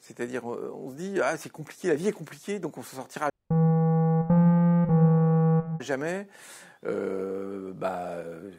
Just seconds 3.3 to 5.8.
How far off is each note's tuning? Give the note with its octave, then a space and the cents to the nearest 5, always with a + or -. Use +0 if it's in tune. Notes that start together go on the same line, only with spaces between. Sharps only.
E3 -30
F3 -25
E3 -35